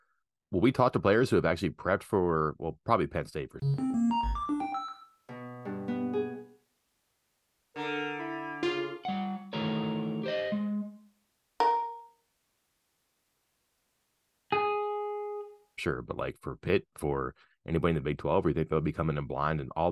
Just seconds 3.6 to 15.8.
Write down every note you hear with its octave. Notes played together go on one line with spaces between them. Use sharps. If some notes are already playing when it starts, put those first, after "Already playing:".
C#3
C4
A#3
A#5
G#1
D6
D4
G5
E6
B2
G2
B3
G#4
D3 A#4
E4 B5
C#3 F4
G3 F#5
D#3 E3 A3 F#4 A#4 C#5
G4 C5 D#5
G#3
A#4
G#4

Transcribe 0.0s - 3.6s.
will we talk to players who have actually prepped for well, probably Penn State for